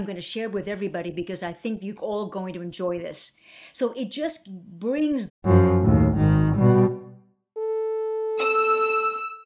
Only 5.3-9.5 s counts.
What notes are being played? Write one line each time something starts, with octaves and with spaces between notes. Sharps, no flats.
F#2 F3
D#2 A2
G#1 D#3
B2 G3
A4
E6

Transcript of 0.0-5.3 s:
going to share with everybody because I think you're all going to enjoy this. So it just brings